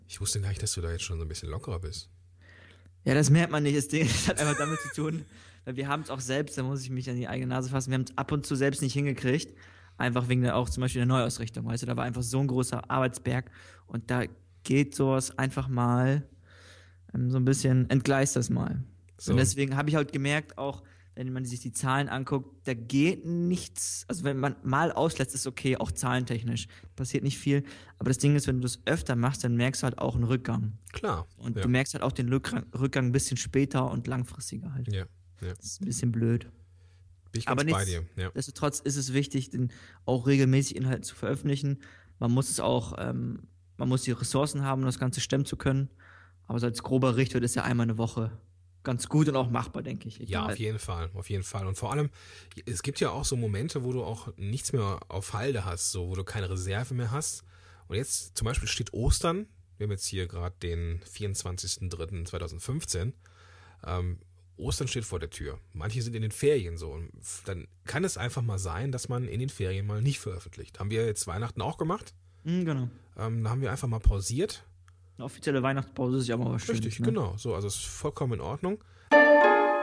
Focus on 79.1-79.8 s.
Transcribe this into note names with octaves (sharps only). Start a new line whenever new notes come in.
D4 D5
F4 G#4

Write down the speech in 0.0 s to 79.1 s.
Ich wusste gar nicht, dass du da jetzt schon so ein bisschen lockerer bist. Ja, das merkt man nicht. Das Ding das hat einfach damit zu tun, weil wir haben es auch selbst, da muss ich mich an die eigene Nase fassen, wir haben es ab und zu selbst nicht hingekriegt. Einfach wegen der auch zum Beispiel der Neuausrichtung. Weißt du, da war einfach so ein großer Arbeitsberg und da geht sowas einfach mal ähm, so ein bisschen entgleist das mal. So. Und deswegen habe ich halt gemerkt, auch wenn man sich die Zahlen anguckt, da geht nichts. Also wenn man mal auslässt, ist okay, auch zahlentechnisch. Passiert nicht viel. Aber das Ding ist, wenn du das öfter machst, dann merkst du halt auch einen Rückgang. Klar. Und ja. du merkst halt auch den Rückgang, ein bisschen später und langfristiger halt. Ja. ja. Das ist ein bisschen blöd. Bin ich Aber bei dir. Ja. Nichtsdestotrotz ist es wichtig, den auch regelmäßig Inhalte zu veröffentlichen. Man muss es auch, ähm, man muss die Ressourcen haben, um das Ganze stemmen zu können. Aber so als grober Richtwert ist ja einmal eine Woche ganz gut und auch machbar, denke ich. Ja, auf jeden Fall, auf jeden Fall. Und vor allem, es gibt ja auch so Momente, wo du auch nichts mehr auf Halde hast, so wo du keine Reserve mehr hast. Und jetzt zum Beispiel steht Ostern. Wir haben jetzt hier gerade den 24.03.2015. Ähm, Ostern steht vor der Tür. Manche sind in den Ferien so. Und dann kann es einfach mal sein, dass man in den Ferien mal nicht veröffentlicht. Haben wir jetzt Weihnachten auch gemacht. Mhm, genau. Ähm, da haben wir einfach mal pausiert eine offizielle Weihnachtspause ist ja mal was Richtig, ne? genau. So, also ist vollkommen in Ordnung.